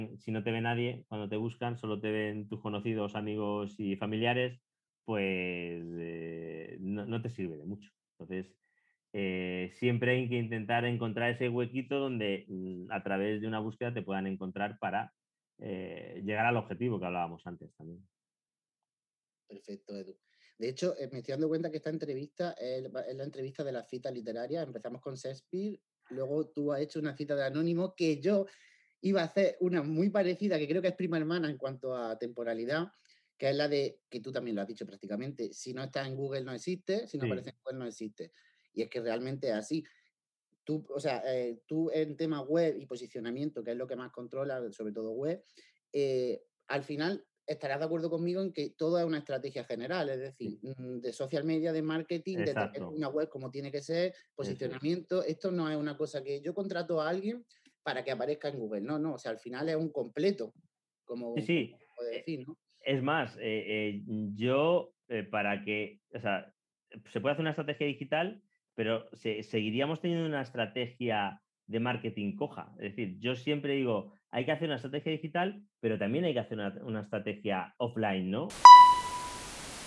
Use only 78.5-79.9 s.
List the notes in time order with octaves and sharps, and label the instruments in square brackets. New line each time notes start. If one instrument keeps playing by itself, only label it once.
[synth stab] B5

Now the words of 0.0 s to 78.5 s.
si no te ve nadie, cuando te buscan, solo te ven tus conocidos, amigos y familiares, pues eh, no, te sirve de mucho. Entonces, eh, siempre hay que intentar encontrar ese huequito donde mm, a través de una búsqueda te puedan encontrar para eh, llegar al objetivo que hablábamos antes también. Perfecto, Edu. De hecho, me estoy dando cuenta que esta entrevista es, la entrevista de la cita literaria. Empezamos con Shakespeare, luego tú has hecho una cita de Anónimo que yo iba a hacer una muy parecida, que creo que es prima hermana en cuanto a temporalidad, que es la de, que tú también lo has dicho prácticamente, si no está en Google no existe, si no aparece en Google no existe. Y es que realmente es así. tú, o sea, eh, tú en tema web y posicionamiento, que es lo que más controla, sobre todo web, eh, al final estarás de acuerdo conmigo en que todo es una estrategia general, es decir, mm, de social media, de marketing, de tener una web como tiene que ser, posicionamiento. Esto no es una cosa que yo contrato a alguien para que aparezca en Google, no, no, o sea, al final es un completo, como, sí, puede eh, decir, ¿no? Es más, eh, eh, yo para que, o sea, se puede hacer una estrategia digital, pero seguiríamos teniendo una estrategia de marketing coja. Es decir, yo siempre digo, hay que hacer una estrategia digital, pero también hay que hacer una, estrategia offline, ¿no?